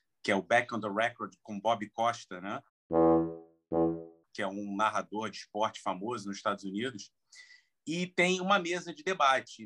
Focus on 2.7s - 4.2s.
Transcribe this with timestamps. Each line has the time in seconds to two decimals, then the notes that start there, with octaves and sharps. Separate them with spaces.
2.91 E2
3.72 E2